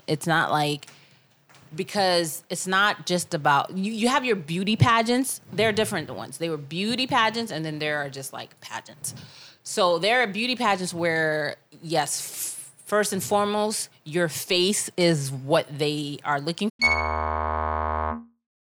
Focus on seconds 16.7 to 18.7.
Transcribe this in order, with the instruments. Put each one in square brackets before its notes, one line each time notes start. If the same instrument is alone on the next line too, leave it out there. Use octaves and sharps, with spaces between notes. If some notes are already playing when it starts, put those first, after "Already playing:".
[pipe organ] D#2 [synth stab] C#7